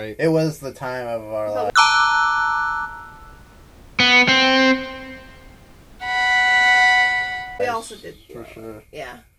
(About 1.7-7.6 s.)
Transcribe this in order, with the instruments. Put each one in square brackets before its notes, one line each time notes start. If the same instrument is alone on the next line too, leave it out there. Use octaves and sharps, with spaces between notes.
[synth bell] A5 A#5 D6 E6 F#6
[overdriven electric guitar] B3
C4
[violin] F#5 B5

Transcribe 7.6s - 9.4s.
we also did, For sure. yeah.